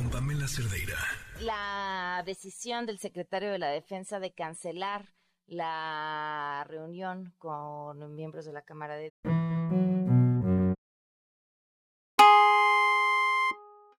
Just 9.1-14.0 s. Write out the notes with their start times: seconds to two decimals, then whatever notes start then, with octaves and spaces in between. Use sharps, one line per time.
9.25 E3
9.70 F#3
10.06 B2
10.45 F#2
12.19 G#4 C6